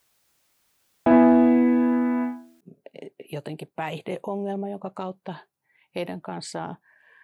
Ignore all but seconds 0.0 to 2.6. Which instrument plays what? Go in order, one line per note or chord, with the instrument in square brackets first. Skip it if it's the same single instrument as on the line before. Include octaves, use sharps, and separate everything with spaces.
[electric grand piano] B3 E4 E5 G#5